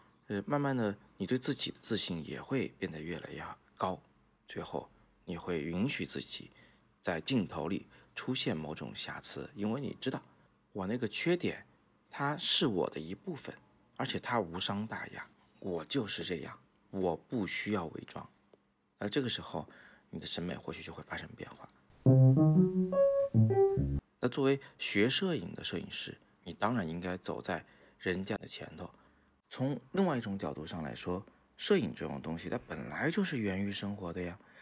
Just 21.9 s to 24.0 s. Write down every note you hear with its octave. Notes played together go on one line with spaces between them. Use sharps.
C3
D#3
F#3
C#5
A2
G4
C#2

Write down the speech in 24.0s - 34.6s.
那作为学摄影的摄影师，你当然应该走在人家的前头。从另外一种角度上来说，摄影这种东西，它本来就是源于生活的呀，